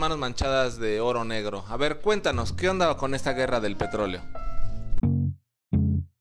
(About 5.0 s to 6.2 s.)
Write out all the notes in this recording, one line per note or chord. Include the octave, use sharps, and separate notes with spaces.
F#2 C#3 A#3
F2 C#3 G#3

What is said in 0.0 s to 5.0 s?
manos manchadas de oro negro. A ver, cuéntanos, ¿qué onda con esta guerra del petróleo?